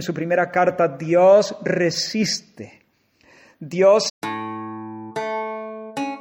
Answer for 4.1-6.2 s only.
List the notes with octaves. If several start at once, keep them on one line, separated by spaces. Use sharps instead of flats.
A2
A3
C#4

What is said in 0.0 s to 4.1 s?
su primera carta, Dios resiste, Dios